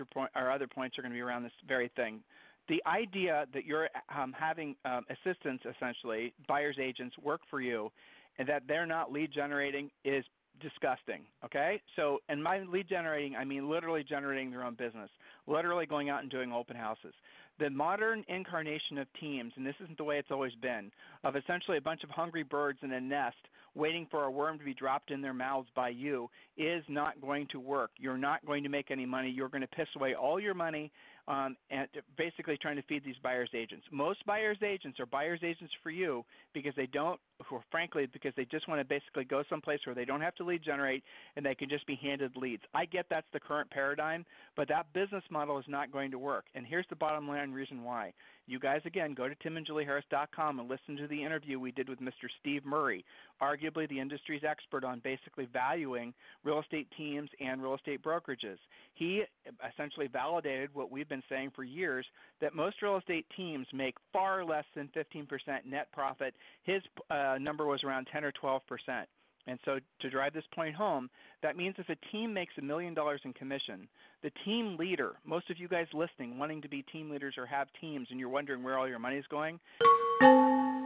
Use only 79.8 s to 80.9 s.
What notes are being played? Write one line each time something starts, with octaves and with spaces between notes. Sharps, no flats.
A#4 C#6
C4 C5 G#5 A5